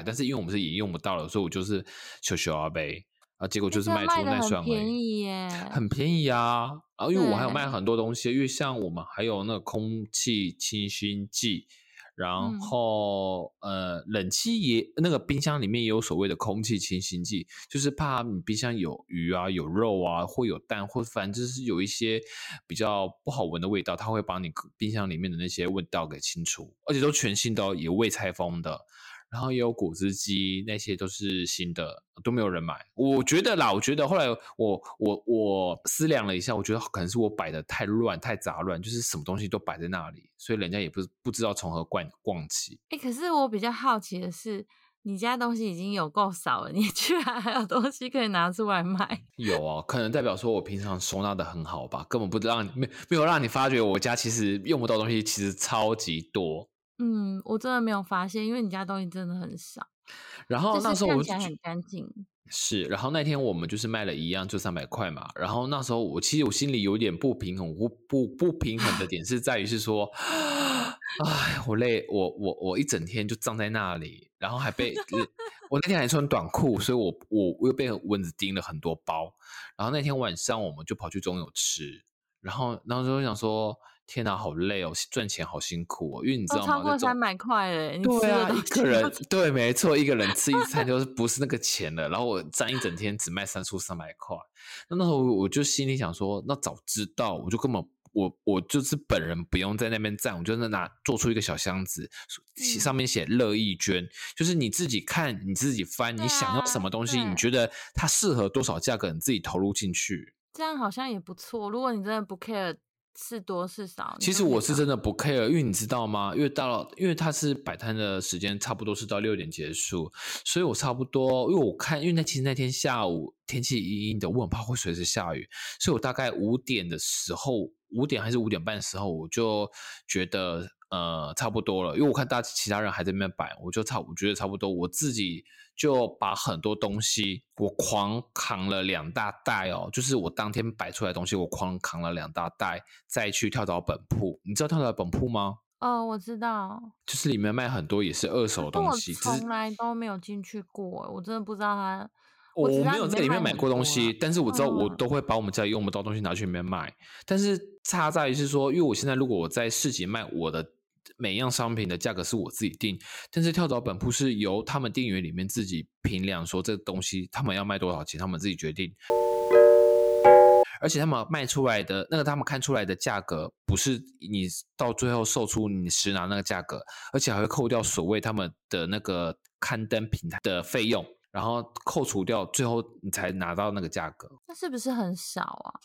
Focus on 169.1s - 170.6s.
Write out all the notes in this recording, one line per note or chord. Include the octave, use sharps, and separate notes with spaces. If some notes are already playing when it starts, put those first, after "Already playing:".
Already playing: F#4 A#4 D5 A5
F#4 A#4 D5
F#4 B4 D5 G#5